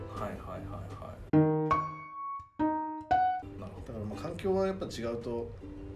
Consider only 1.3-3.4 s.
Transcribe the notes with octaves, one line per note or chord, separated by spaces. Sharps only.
D#3
C#6
D#4
F#5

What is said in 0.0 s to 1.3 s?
はいはいはいは